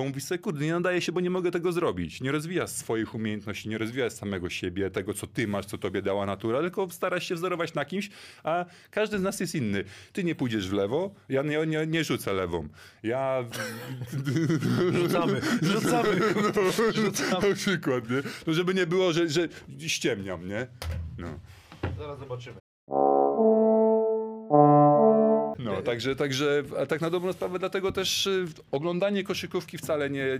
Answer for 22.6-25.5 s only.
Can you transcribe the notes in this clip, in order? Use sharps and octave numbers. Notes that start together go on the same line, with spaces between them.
C#2
A3
D3
A3